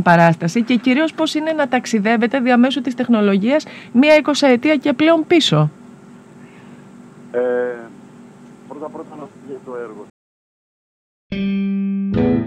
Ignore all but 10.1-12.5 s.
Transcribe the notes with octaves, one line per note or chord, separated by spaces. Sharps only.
G3
E2 A2 C3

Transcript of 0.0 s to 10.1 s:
παράσταση και κυρίως πώς είναι να ταξιδεύετε διαμέσου της τεχνολογίας μία εικοσαετία και πλέον πίσω. Ε, πρώτα πρώτα να πω για το έργο.